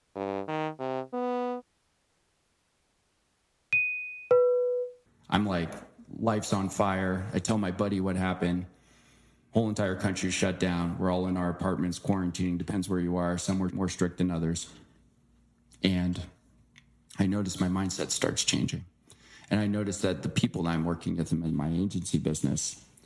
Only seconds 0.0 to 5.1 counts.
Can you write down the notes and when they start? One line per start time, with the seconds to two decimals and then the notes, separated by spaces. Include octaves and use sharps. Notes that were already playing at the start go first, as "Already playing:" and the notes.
0.16 G2
0.48 D#3
0.79 C3
1.14 B3
3.73 D#7
4.31 B4